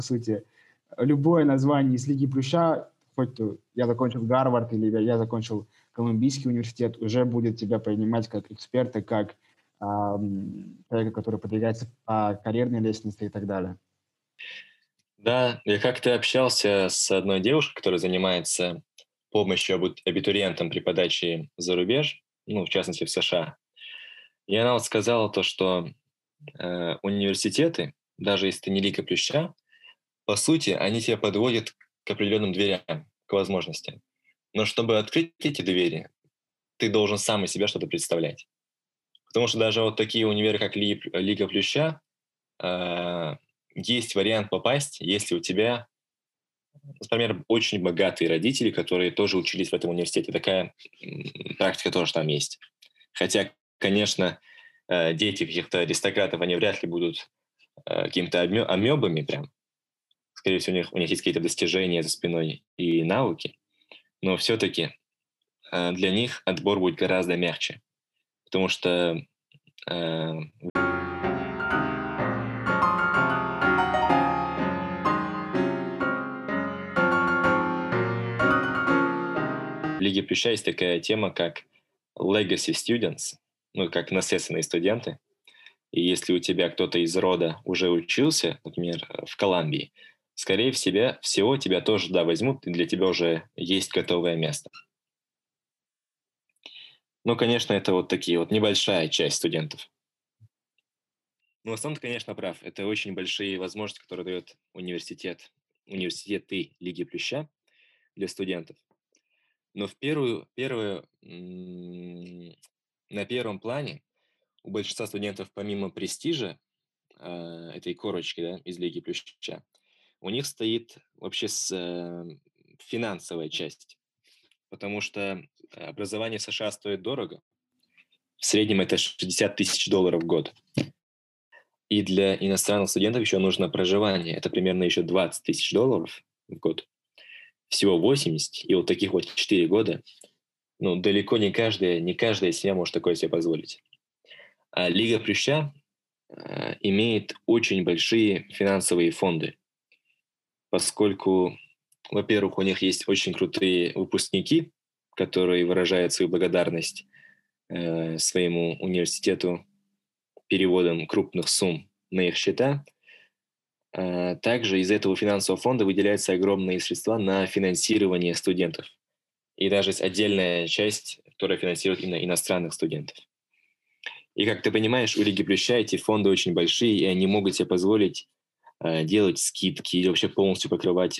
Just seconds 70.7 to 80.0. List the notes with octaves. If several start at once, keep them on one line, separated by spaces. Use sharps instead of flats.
F2 C#3 F#3 C#4 F4 C#6 F6
C#2 C3 F#3
F6
C#2 C3 D#3 D#6 F#6
C2 A#2 G#3 C4
F#2 F3 G#3 C#6 F6
C6 D#6
C#6 F6
C#2 C3 F3 C#6 F6
D#6 F#6
D#2 C#3 F#3 C#6 F6
F#5 A#5
D#5 F#5
A#5
D#2 C#3 F3 F5 G#5
F#2 C#3 F3 G#3
F#2 D#3 G#3 C6 D#6
C3 F#3 C#4 F4
C#3 G#3 C4 C#6 F6
F#2 C#3 G#3
F#2 F3 C4 F4 C#6 F6
C#6 F6
C#6 F6
G#2 F3 C4 C#6 F6
A#2 F#3 A#3
C#3 F#3 C4 D#4 C#6 F6
D#6 F#6
D#6 F#6
C#6 F6
C#3 F3 A#3 C#4 F4 C#6 F6
C3 D#3 G#3 D#4
D#3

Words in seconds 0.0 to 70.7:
сути, любое название из Лиги Плюща, хоть я закончил Гарвард или я закончил Колумбийский университет, уже будет тебя принимать как эксперта, как человека, который продвигается по карьерной лестнице и так далее. Да, я как-то общался с одной девушкой, которая занимается помощью абитуриентам при подаче за рубеж, ну, в частности, в США. И она вот сказала то, что э, университеты, даже если ты не лика плюща, по сути, они тебя подводят к определенным дверям, к возможностям. Но чтобы открыть эти двери, ты должен сам из себя что-то представлять. Потому что даже вот такие универы, как Лига Плюща, э, есть вариант попасть, если у тебя, например, очень богатые родители, которые тоже учились в этом университете. Такая практика тоже там есть. Хотя, конечно, э, дети каких-то аристократов, они вряд ли будут э, какими-то амебами прям. Скорее всего, у них, у них есть какие-то достижения за спиной и навыки. Но все-таки э, для них отбор будет гораздо мягче потому что в